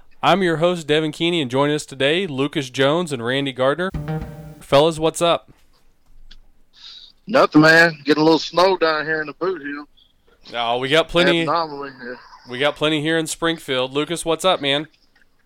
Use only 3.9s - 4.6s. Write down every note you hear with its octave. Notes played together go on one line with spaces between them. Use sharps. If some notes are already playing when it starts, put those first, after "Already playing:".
D3
D#3
D3